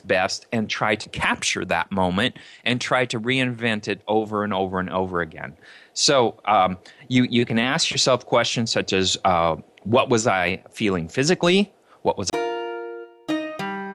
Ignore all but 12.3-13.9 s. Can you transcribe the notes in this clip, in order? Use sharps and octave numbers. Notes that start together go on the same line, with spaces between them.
F4 A#4
D#4 D#5
G3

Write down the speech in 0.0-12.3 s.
best and try to capture that moment and try to reinvent it over and over and over again. So um, you, you can ask yourself questions such as uh, What was I feeling physically? What was